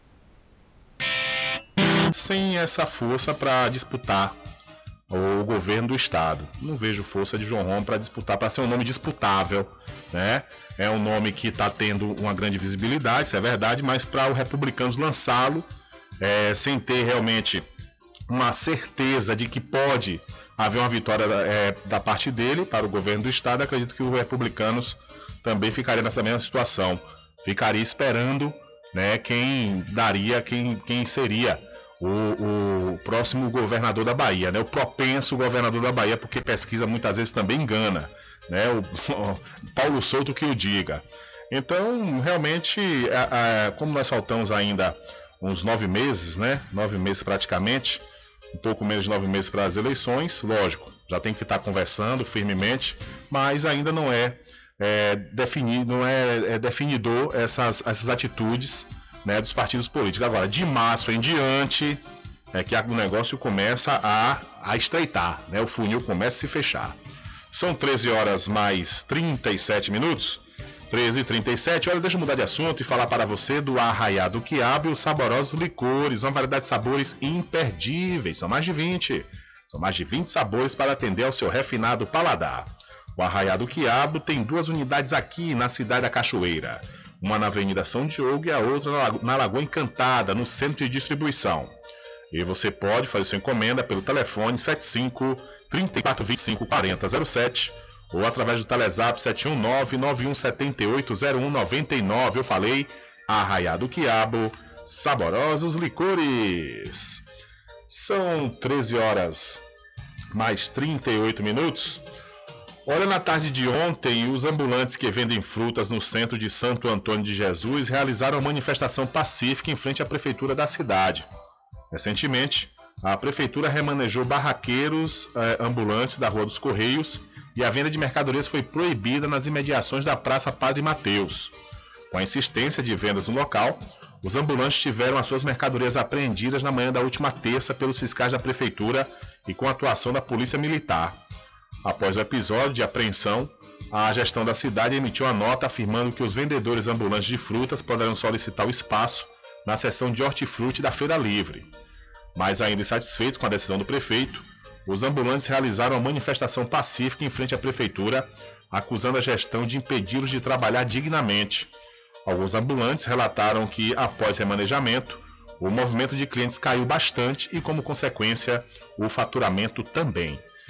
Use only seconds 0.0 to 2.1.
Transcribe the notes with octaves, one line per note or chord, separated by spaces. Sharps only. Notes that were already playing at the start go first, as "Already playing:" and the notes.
C4 E4
E2 E3 G3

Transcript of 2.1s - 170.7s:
sem essa força para disputar o governo do estado. Não vejo força de João Roma para disputar, para ser um nome disputável, né? É um nome que está tendo uma grande visibilidade, isso é verdade, mas para os republicanos lançá-lo é, sem ter realmente uma certeza de que pode haver uma vitória é, da parte dele para o governo do estado, acredito que os republicanos também ficariam nessa mesma situação. Ficaria esperando né, quem daria, quem, quem seria o, o, próximo governador da Bahia, né, o propenso governador da Bahia, porque pesquisa muitas vezes também engana. Né, o, o Paulo Souto que o diga. Então, realmente, a, a, como nós faltamos ainda uns nove meses, né? Nove meses praticamente, um pouco menos de nove meses para as eleições, lógico, já tem que estar conversando firmemente, mas ainda não é é, definir, não é, é definidor essas, essas atitudes né, dos partidos políticos. Agora, de março em diante, é que o negócio começa a, a estreitar, né? o funil começa a se fechar. São 13 horas mais 37 minutos. 13 e 37 Olha, deixa eu mudar de assunto e falar para você do Arraiado Quiabo e os saborosos licores, uma variedade de sabores imperdíveis. São mais de 20. São mais de 20 sabores para atender ao seu refinado paladar. O Arraiado Quiabo tem duas unidades aqui na cidade da Cachoeira. Uma na Avenida São Diogo e a outra na Lagoa Encantada, no centro de distribuição. E você pode fazer sua encomenda pelo telefone 75 3425 4007 ou através do Telezap 719 9178 Eu falei, Arraiado Quiabo, saborosos licores. São 13 horas mais 38 minutos. Olha, na tarde de ontem, os ambulantes que vendem frutas no centro de Santo Antônio de Jesus realizaram uma manifestação pacífica em frente à prefeitura da cidade. Recentemente, a prefeitura remanejou barraqueiros eh, ambulantes da Rua dos Correios e a venda de mercadorias foi proibida nas imediações da Praça Padre Mateus. Com a insistência de vendas no local, os ambulantes tiveram as suas mercadorias apreendidas na manhã da última terça pelos fiscais da prefeitura e com a atuação da Polícia Militar. Após o episódio de apreensão, a gestão da cidade emitiu uma nota afirmando que os vendedores ambulantes de frutas poderão solicitar o espaço na seção de hortifruti da Feira Livre. Mas ainda insatisfeitos com a decisão do prefeito, os ambulantes realizaram uma manifestação pacífica em frente à prefeitura, acusando a gestão de impedi-los de trabalhar dignamente. Alguns ambulantes relataram que, após remanejamento, o movimento de clientes caiu bastante e, como consequência, o faturamento também.